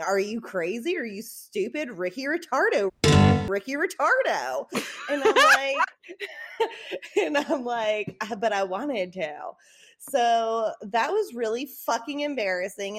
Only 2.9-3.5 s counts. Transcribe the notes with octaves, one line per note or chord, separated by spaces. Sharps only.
G2 D3 B3